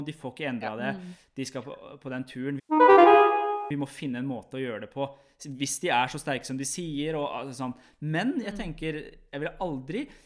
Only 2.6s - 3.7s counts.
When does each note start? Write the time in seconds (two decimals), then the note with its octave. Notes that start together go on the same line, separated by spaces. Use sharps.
2.71 D#4
2.80 B4
2.88 G4
2.97 F4
3.06 G#4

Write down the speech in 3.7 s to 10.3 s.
Vi må finne en måte å gjøre det på. Hvis de er så sterke som de sier. Og, altså, sånn. Men jeg tenker Jeg ville aldri,